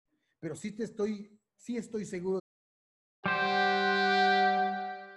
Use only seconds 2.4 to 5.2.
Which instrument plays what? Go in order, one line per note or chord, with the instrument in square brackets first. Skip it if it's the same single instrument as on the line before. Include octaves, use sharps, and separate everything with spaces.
[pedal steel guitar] G3 C5 [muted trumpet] G4 [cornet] F#5